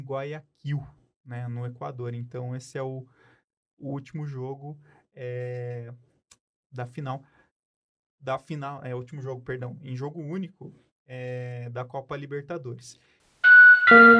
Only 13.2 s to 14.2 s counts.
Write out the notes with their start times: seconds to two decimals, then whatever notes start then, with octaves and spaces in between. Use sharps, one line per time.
13.44 F#6
13.87 A#3 F6 B6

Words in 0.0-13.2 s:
Guayaquil, né, no Equador. Então esse é o, o último jogo é, da final, da final, é o último jogo, perdão, em jogo único é, da Copa Libertadores.